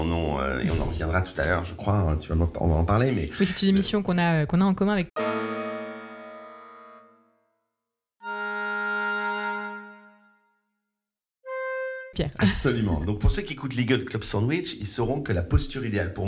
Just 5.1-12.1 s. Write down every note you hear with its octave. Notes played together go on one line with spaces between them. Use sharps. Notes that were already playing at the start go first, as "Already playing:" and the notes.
A2 A#3 A4 A#4 D#5 D#6
G#3 A#5 F6
C5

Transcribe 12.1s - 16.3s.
Pierre. Absolument. Donc pour ceux qui écoutent Legal Club Sandwich, ils sauront que la posture idéale pour